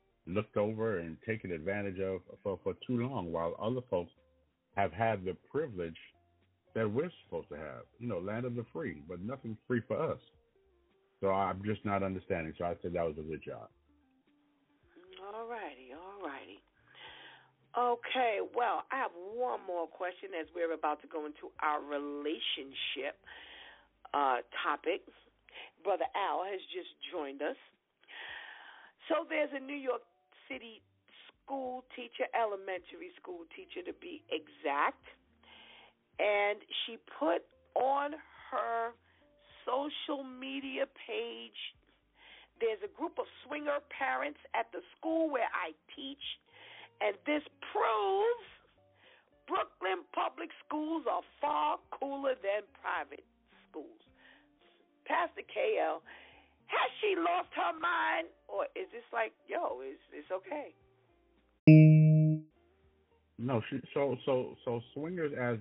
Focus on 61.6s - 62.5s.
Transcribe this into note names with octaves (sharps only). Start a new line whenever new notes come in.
D#3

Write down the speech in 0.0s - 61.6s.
looked over and taken advantage of for for too long, while other folks have had the privilege that we're supposed to have. You know, land of the free, but nothing free for us. So I'm just not understanding. So I said that was a good job. All righty, all righty. Okay, well, I have one more question as we're about to go into our relationship uh, topic. Brother Al has just joined us. So there's a New York City school teacher, elementary school teacher to be exact, and she put on her social media page there's a group of swinger parents at the school where I teach, and this proves Brooklyn public schools are far cooler than private schools. Pastor KL, has she lost her mind, or is this like, yo, it's it's okay?